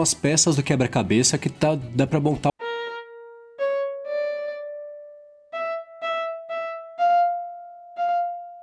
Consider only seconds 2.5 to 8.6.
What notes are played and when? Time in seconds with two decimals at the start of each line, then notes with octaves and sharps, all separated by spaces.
2.61 A#4
3.59 C#5
4.07 D5
5.53 E5
6.02 E5
6.50 E5
6.99 F5
7.97 F5